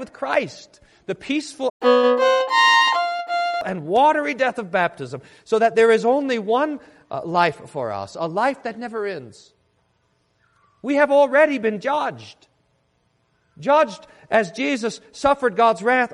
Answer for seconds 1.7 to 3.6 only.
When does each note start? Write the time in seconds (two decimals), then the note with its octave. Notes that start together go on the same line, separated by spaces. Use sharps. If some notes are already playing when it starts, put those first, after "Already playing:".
1.82 B3 C#5
2.18 C5 F#5
2.50 A#5 C6
2.95 F5
3.29 F5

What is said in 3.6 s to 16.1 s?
and watery death of baptism, so that there is only one uh, life for us, a life that never ends. We have already been judged judged as Jesus suffered God's wrath